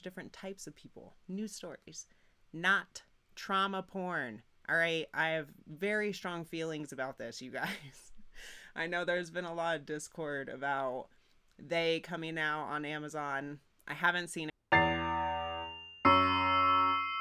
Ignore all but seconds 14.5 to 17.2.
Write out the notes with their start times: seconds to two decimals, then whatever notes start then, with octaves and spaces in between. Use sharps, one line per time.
14.72 E2 A6 C7 F7
16.05 F#2 C#6 E6 C7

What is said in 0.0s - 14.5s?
different types of people, news stories, not trauma porn. All right. I have very strong feelings about this, you guys. I know there's been a lot of discord about they coming out on Amazon I haven't seen